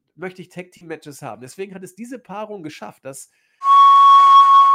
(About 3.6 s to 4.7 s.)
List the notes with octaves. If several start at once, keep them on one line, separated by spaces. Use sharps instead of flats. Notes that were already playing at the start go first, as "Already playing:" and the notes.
C#6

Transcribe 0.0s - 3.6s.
möchte ich Tag Team Matches haben. Deswegen hat es diese Paarung geschafft, dass